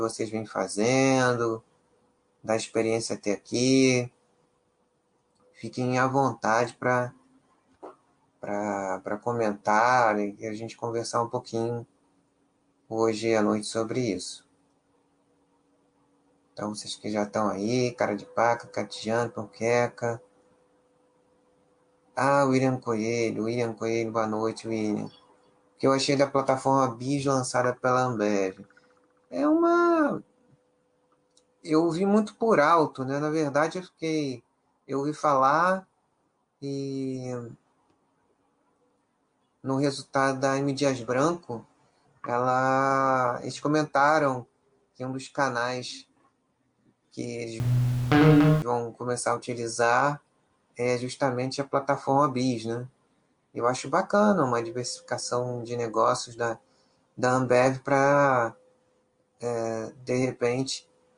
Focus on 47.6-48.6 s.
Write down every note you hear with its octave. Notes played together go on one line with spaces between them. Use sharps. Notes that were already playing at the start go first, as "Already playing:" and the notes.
Already playing: B2
D3
D#3
D3
D#3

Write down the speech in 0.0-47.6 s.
vocês vêm fazendo, da experiência até aqui, fiquem à vontade para para comentar e a gente conversar um pouquinho hoje à noite sobre isso. Então, vocês que já estão aí, cara de paca, Catiano, Panqueca. Ah, William Coelho, William Coelho, boa noite, William. O que eu achei da plataforma BIS lançada pela Ambev? É uma. Eu ouvi muito por alto, né? Na verdade, eu fiquei. Eu ouvi falar e. No resultado da M. Dias Branco, ela, eles comentaram que um dos canais que eles